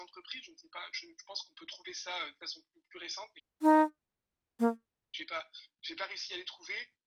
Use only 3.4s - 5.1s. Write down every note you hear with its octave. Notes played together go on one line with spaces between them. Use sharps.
D#4
A#3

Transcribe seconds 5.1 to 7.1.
j'ai pas, j'ai pas réussi à les trouver.